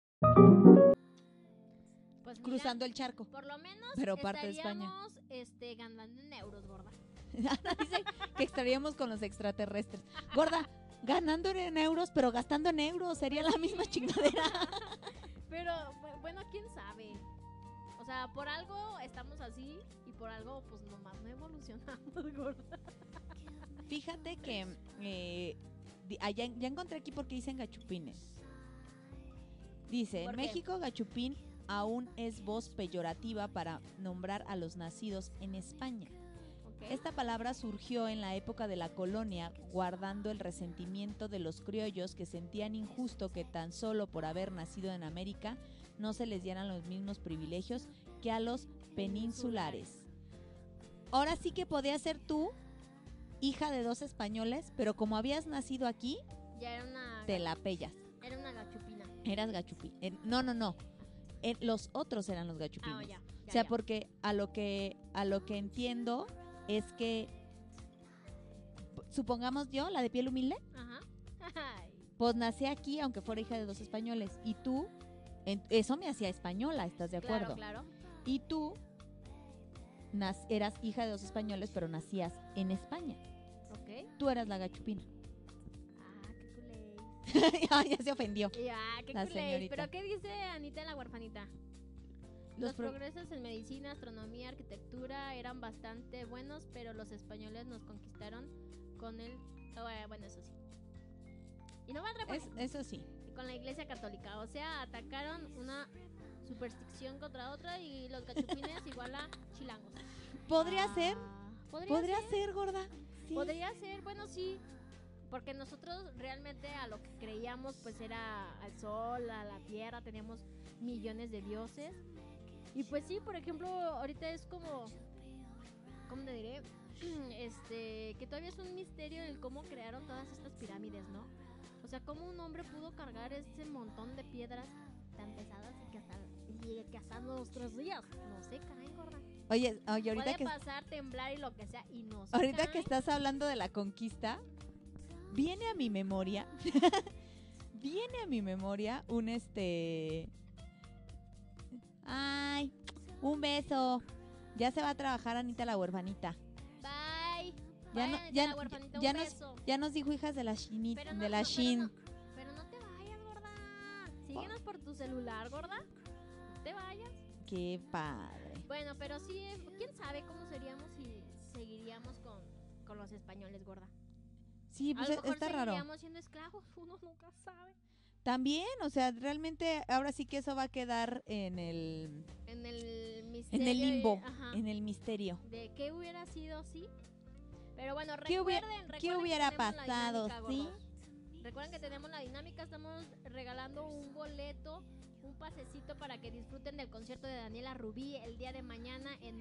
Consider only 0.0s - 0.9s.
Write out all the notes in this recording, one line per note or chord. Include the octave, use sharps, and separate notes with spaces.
E2 A#2 D#5 D#6
A#2 F3 B3 G4 G#4 D6
G3 F4
F#3 B3 D4 F#4 G4 A#4
C#5